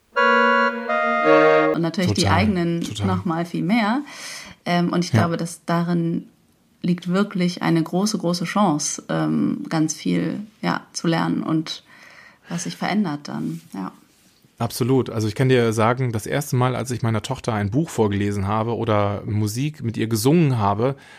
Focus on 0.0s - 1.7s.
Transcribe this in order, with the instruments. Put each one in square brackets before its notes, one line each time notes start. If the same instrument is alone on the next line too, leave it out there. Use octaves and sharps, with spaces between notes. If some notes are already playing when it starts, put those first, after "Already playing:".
[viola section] A#3 [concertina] B4 C#5 F6
[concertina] D#5 F5
[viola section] D#3 C#5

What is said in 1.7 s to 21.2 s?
Und natürlich total, die eigenen total. noch mal viel mehr. Ähm, und ich ja. glaube, dass darin liegt wirklich eine große, große Chance, ähm, ganz viel ja, zu lernen und was sich verändert dann, ja. Absolut. Also ich kann dir sagen, das erste Mal, als ich meiner Tochter ein Buch vorgelesen habe oder Musik mit ihr gesungen habe,